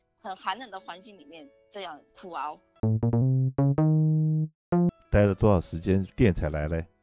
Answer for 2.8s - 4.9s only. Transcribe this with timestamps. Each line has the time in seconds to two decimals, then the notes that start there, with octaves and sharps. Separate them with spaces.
2.83 A2
3.03 A#2
3.13 A#2
3.22 C3
3.58 C#3
3.78 D#3
4.72 F3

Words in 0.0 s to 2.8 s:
很寒冷的环境里面这样苦熬。